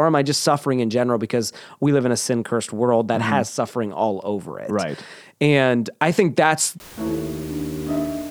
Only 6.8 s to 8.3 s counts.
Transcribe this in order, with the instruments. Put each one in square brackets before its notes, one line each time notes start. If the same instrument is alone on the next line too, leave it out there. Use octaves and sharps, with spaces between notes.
[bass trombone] D#2 [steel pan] A3 E4 C#5
[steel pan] D4
D4 D#5 E5